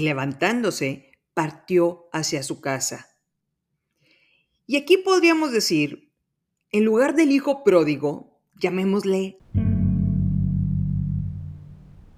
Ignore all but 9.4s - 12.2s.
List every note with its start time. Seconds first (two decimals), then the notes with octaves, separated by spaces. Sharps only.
9.54 G1 F#2 A#2 A3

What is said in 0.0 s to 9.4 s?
levantándose, partió hacia su casa. Y aquí podríamos decir, en lugar del hijo pródigo, llamémosle